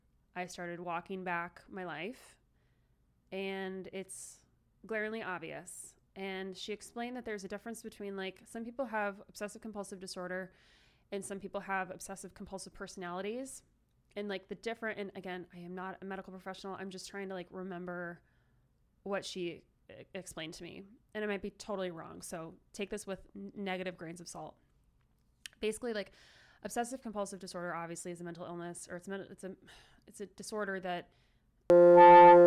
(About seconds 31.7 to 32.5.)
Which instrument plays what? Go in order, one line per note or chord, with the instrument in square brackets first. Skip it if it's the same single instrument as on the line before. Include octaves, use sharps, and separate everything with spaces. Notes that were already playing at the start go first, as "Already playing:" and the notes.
Already playing: [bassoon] F3
[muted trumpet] A5